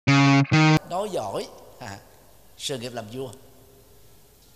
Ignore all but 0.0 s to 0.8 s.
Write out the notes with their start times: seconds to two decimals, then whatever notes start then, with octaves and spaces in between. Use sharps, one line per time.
0.08 C#3
0.53 D#3